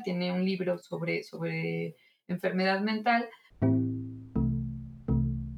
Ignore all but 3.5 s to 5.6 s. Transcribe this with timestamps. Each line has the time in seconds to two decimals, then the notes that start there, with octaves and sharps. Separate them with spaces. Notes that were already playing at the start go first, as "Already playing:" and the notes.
3.62 A2 E3 C4 E4 G4
4.36 C2 C3 E3 A3
5.08 C2 C3 E3 A3